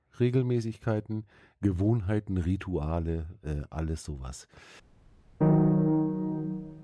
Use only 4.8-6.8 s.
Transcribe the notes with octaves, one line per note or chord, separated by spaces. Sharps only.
D#3 F#3 D#4